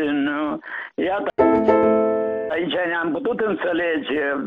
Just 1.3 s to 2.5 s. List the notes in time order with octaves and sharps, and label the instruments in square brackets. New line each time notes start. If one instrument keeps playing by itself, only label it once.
[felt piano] C4 E4 A4 C5
A3
E4 A4 C5
A3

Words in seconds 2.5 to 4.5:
aici ne-am putut înțelege,